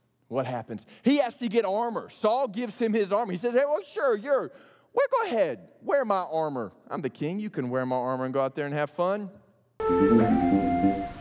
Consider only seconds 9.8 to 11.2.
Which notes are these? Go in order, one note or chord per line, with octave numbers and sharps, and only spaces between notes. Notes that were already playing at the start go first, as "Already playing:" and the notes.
Already playing: A4
F2
G2
A#2
A2 F5
F2 G5
F2 F5
G2
F2
F2
G2